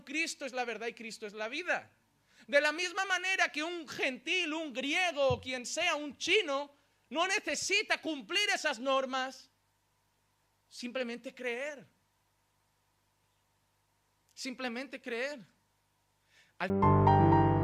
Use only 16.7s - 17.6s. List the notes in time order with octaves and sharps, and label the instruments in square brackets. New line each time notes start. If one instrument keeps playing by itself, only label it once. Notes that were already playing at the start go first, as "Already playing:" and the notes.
Already playing: [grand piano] G2 G3
G1 A5 C6
G5 A#5
E3
G5 A#5